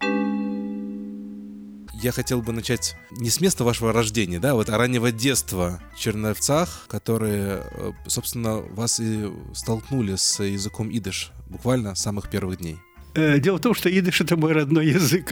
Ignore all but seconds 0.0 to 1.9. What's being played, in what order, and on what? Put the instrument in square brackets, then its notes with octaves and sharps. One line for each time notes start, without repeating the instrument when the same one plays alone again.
[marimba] G#3 C#4 D4 G4 B4